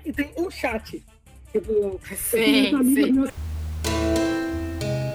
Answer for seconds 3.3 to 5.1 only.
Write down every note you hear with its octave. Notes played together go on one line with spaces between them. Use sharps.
D#2
A2 E3
C4
E2
C3 G#3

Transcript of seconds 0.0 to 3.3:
e tem um chat. Tipo, Sim, amigos meus